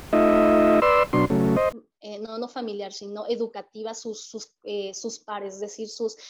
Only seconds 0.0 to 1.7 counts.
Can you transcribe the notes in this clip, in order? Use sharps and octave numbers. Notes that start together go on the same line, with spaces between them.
A3 D#4 F4 D#5 E5
B4 D5 C6 E6
B2 F#3 D4 C6
C#3 F#3 A3
C5 D#5